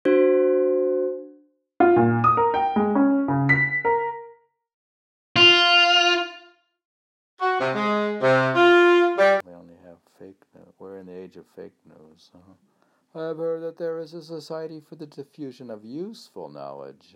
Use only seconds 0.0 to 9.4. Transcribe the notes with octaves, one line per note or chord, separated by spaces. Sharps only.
D4 F#4 C5
F4
A#2
D#6
A#4
G5
G#3
C#4
C#3
B6
A#4
F4
F#4
C3
G#3
C3
F4
G3